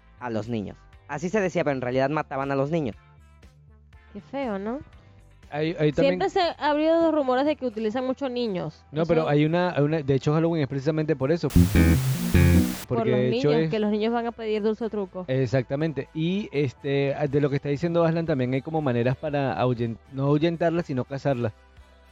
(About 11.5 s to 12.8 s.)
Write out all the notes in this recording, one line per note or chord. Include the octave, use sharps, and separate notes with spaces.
F2 G#2
E2 F3 G#3 C4 D#4
C3
F3 A#3
F2 C#3
F#3 B3 D#4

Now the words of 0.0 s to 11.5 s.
a los niños. Así se decía, pero en realidad mataban a los niños. Qué feo, ¿no? También... Siempre se ha habido rumores de que utilizan muchos niños. No, Eso pero hay una, hay una- De hecho, Halloween es precisamente por eso.